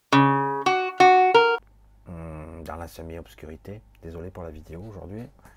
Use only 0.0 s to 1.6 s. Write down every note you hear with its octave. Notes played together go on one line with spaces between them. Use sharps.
C#3
F#4
F#4
A#4